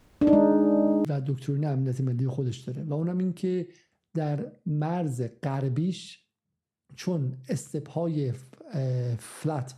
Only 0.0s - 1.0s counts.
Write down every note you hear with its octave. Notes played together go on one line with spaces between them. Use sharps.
D4
D#4
G#3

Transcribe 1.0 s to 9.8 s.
و دکترین امنیت ملی خودش داره و اونم این که در مرز غربیش چون استپهای فلت